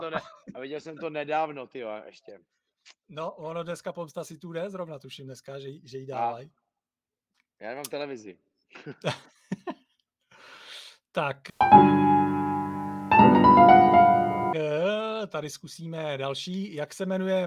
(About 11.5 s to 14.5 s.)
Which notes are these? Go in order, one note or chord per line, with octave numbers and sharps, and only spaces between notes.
G5
G2 D3 F#3 G#5
A5
F#2 D3 G3 B3 A#5
A#5
B5
F5
F#5
F5